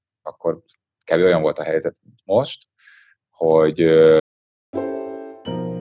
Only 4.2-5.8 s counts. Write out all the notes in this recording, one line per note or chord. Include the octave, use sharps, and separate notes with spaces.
C#4 E4 G4 A4 C5
B1 F3 A#4 F#7